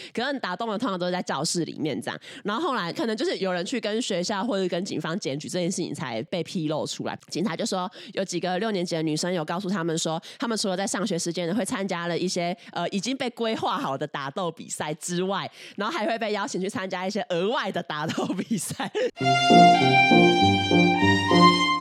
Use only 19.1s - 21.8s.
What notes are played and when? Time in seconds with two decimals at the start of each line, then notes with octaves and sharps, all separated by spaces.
19.20 C3 F5
19.50 F3 A#3 D4 F4
19.81 C3 G5
20.11 F3 A#3 D4 F4
20.42 G2
20.71 F3 D4
21.01 G2 A#5
21.31 F3 D4 C6